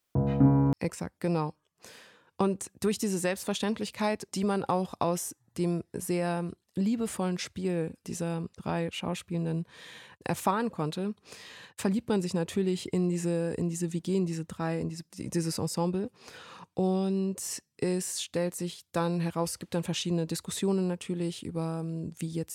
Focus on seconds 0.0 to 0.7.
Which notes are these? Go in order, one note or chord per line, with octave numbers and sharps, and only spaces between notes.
C#2
C#3